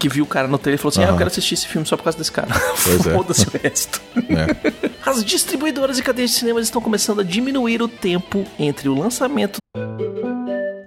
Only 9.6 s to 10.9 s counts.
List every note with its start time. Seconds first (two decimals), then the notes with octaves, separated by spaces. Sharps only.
9.75 A2 B4
9.99 G3 A4
10.16 A4
10.23 B3 B4
10.47 G3 D5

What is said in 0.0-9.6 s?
Que viu o cara no trailer e falou assim: Ah, eu quero assistir esse filme só por causa desse cara. Pois é. Foda-se o resto. né? As distribuidoras e cadeias de cinemas estão começando a diminuir o tempo entre o lançamento